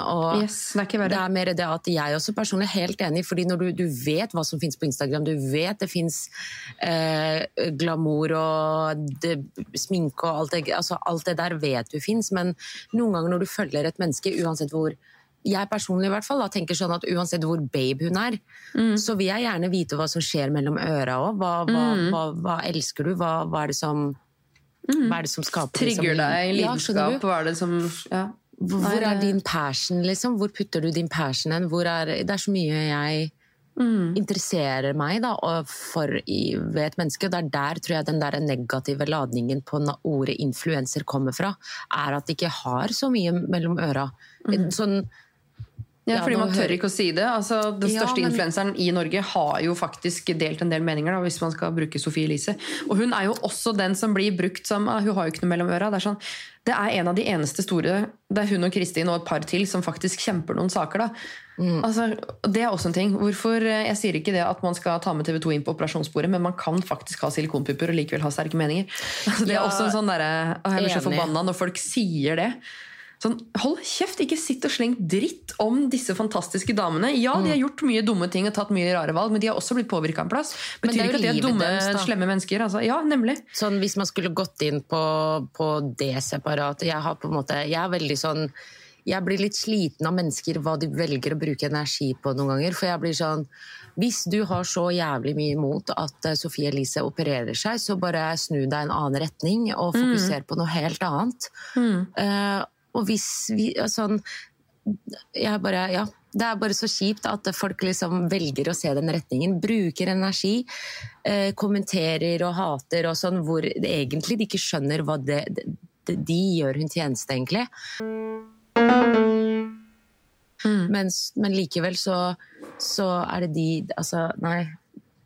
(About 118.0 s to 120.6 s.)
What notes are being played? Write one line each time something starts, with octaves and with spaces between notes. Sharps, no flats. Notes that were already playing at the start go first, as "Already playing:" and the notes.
Already playing: A3
A#3
B3
A#3
A3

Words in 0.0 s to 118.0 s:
Og Yes, det er det er mer det at jeg også personlig er helt enig, fordi når du, du vet hva som finnes på Instagram, du vet det finnes eh, glamour og det, sminke og alt det, altså alt det der vet du finnes, men noen ganger når du følger et menneske, uansett hvor jeg personlig i hvert fall da, tenker sånn at uansett hvor babe hun er, Mm. så vil jeg gjerne vite hva som skjer mellom øra òg. Hva, hva, Mm. hva, hva elsker du? Hva, er det som hva er det som skaper Mm. Trigger liksom, deg, lidenskap, Ja, hva er det som ja. Hvor, er din passion, liksom? Hvor putter du din passion hen? Det er så mye jeg Mm. interesserer meg da, for i, ved et menneske, og det er der tror jeg den der negative ladningen på ordet influenser kommer fra, er at det ikke har så mye mellom øra. Mm. Sånn, Ja, fordi man tør ikke å si det. Altså, den Ja, største men- influenseren i Norge har jo faktisk delt en del meninger, da, hvis man skal bruke Sofie Elise. Og hun er jo også den som blir brukt som ah, Hun har jo ikke noe mellom øra. Det er, sånn, det er en av de eneste store Det er hun og Kristin og et par til som faktisk kjemper noen saker, da. Mm. Altså, det er også en ting. Hvorfor, eh, Jeg sier ikke det at man skal ta med TV 2 inn på operasjonsbordet, men man kan faktisk ha silikonpupper og likevel ha sterke meninger. Altså, det er Ja, også en sånn derre «Å, Jeg blir så forbanna når folk sier det. Sånn, hold kjeft, ikke sitt og sleng dritt om disse fantastiske damene. Ja, de har Mm. gjort mye dumme ting og tatt mye rare valg, men de har også blitt påvirka en plass. Men Betyr det ikke at de er dumme, deres, slemme mennesker. Altså. Ja, nemlig. Sånn, hvis man skulle gått inn på, på det separatet Jeg har på en måte, jeg er veldig sånn jeg blir litt sliten av mennesker, hva de velger å bruke energi på noen ganger. For jeg blir sånn Hvis du har så jævlig mye imot at eh, Sophie Elise opererer seg, så bare snu deg en annen retning og fokuser på noe helt annet. Eh, og hvis vi sånn jeg bare, ja, Det er bare så kjipt at folk liksom velger å se den retningen. Bruker energi, eh, kommenterer og hater og sånn, hvor det egentlig de ikke skjønner hva det, det de gjør hun tjeneste, egentlig.